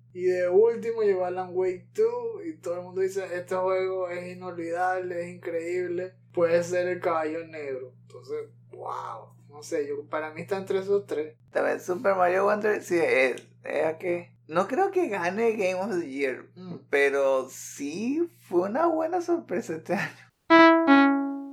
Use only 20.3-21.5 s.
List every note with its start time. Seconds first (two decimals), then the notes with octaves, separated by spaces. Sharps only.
20.51 E4
20.88 C#4